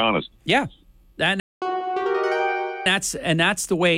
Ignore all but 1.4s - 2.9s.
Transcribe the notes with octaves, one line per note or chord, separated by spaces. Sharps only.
F#4
G4
A#4
D#5
F#5
G5